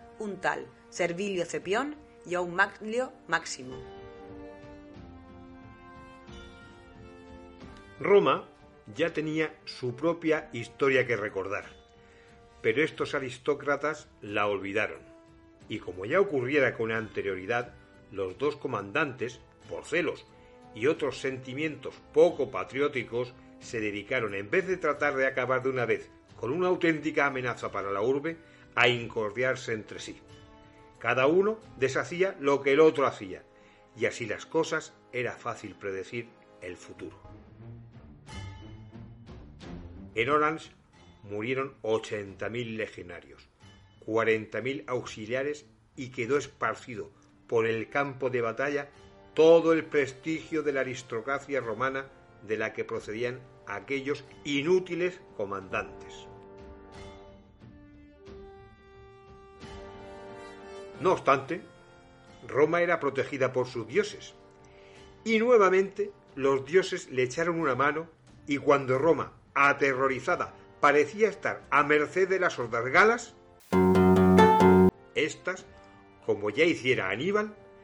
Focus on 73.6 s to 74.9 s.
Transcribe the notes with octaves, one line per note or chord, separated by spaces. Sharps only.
F#2
F#2
F#2
A4
F#2